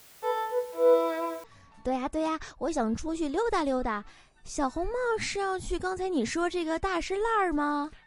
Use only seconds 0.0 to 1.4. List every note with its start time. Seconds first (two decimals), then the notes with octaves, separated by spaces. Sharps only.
0.22 A4 B4
0.50 B4
0.77 E4 B4